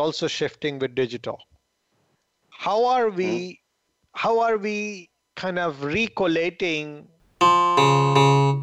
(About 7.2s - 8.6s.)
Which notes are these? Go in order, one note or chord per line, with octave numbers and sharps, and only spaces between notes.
F3
C#3
C#3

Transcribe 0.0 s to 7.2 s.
also shifting with digital. How are we? Hmm. How are we kind of recollating